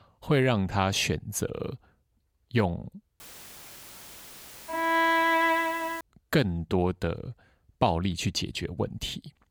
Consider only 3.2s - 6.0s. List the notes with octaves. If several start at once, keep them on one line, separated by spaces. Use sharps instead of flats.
E4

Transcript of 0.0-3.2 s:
会让他选择用